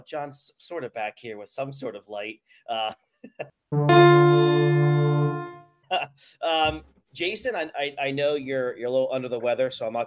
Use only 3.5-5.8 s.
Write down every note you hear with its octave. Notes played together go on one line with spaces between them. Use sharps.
D3
F4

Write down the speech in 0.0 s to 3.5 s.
John's sort of back here with some sort of light. Uh,